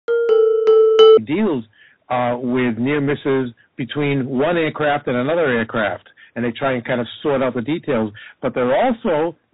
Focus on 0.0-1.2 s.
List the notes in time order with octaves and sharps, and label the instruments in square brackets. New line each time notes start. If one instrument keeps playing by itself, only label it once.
[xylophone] A#4
A4
A4
A4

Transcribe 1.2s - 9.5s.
deals uh, with near misses between one aircraft and another aircraft, and they try and kind of sort out the details. But they're also,